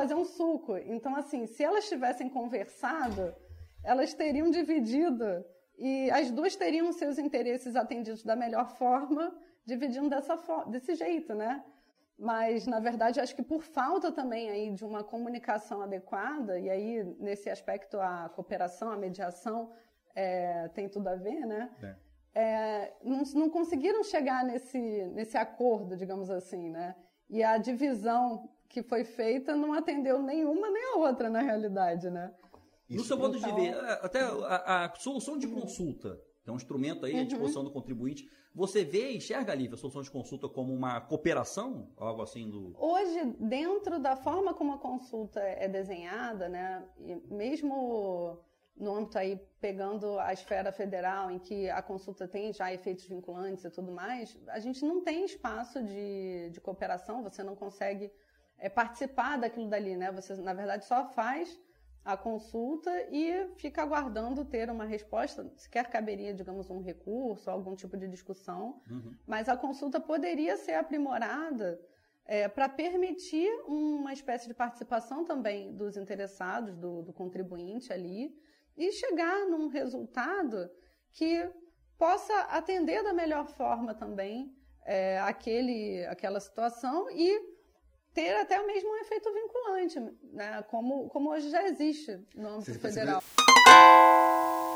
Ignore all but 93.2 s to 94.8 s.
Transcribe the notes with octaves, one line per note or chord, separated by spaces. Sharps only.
D#6
C6
B5
E4 A4 C5 F#5 A5